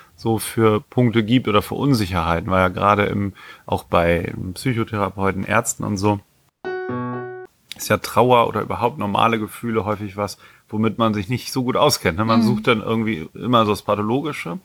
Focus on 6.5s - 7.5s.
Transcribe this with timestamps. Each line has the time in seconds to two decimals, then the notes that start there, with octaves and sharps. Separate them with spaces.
6.65 F#4
6.89 B2
7.13 F#4